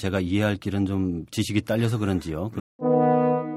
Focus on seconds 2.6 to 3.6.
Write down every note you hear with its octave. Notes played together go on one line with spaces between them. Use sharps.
D#3 B3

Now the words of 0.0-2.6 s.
제가 이해할 길은 좀 지식이 딸려서 그런지요. 그